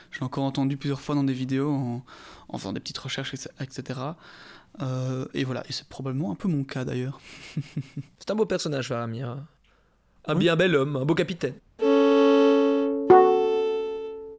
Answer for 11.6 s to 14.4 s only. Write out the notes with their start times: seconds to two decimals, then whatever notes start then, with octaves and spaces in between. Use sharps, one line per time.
11.80 C#4 A4
13.10 F#4 A4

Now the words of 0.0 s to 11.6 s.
Je l'ai encore entendu plusieurs fois dans des vidéos en, en faisant des petites recherches, etc. Euh, et voilà, et c'est probablement un peu mon cas d'ailleurs. C'est un beau personnage, Faramir. Un Oui. bien bel homme, un beau capitaine.